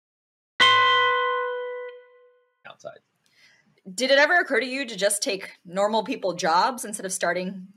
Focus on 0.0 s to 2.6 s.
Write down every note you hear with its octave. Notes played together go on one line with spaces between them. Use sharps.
B4 C6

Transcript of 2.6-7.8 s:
outside. Did it ever occur to you to just take normal people jobs instead of starting